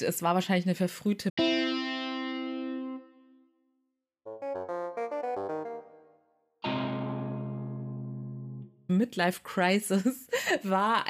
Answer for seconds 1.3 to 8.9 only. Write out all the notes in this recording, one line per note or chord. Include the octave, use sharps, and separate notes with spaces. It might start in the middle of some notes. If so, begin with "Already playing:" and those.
C4 E4
A2
C#4
F#2
F3
A#3
D4
B3
G2
D#3
A#3
C3 G#3 C4 F4 D#5 A#5